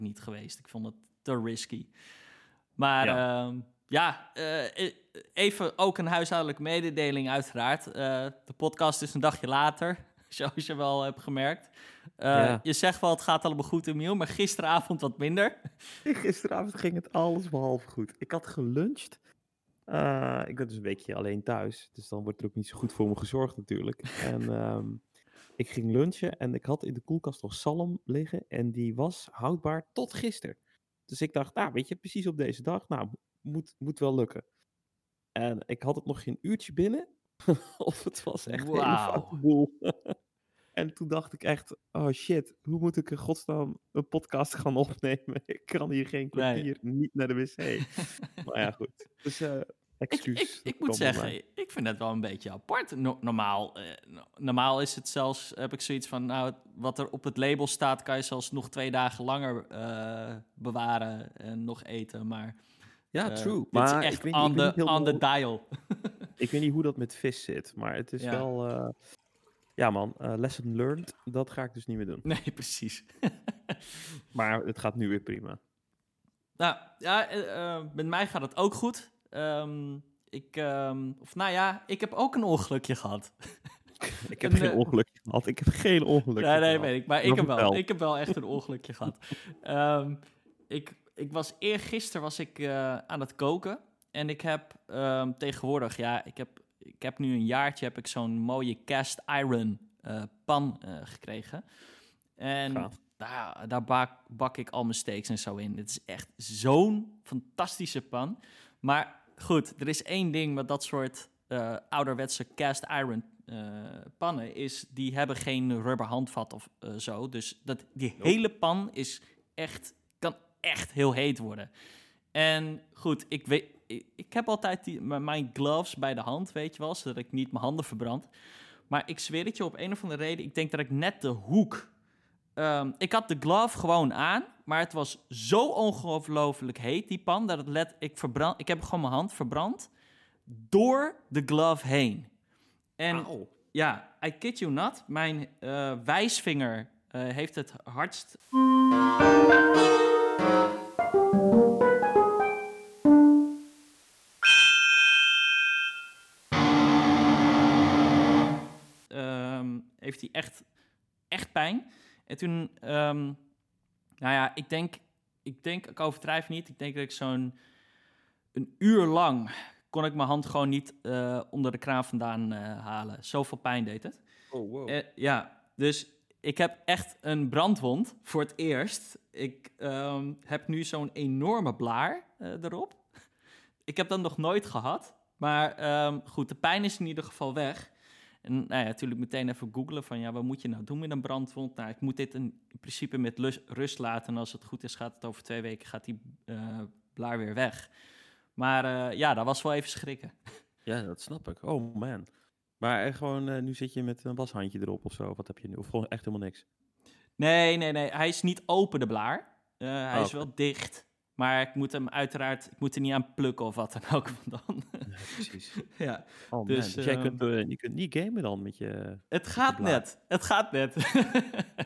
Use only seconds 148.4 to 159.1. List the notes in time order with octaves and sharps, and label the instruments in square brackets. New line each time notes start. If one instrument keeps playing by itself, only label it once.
[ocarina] C4 [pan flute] C6
[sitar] A#2
[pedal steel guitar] D4 G4 [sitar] D#4 [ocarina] A#4 [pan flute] E5
[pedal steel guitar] F5 G6 [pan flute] C6
[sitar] D#4 F#4 A4 [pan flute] D#6
[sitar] G#2 F#3 [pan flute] E4
[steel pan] F5
G4
G3
A#3
B4
G#5
G#4
G5
D4
[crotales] F6 G6 D#7 E7 G7
[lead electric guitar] D#2 D3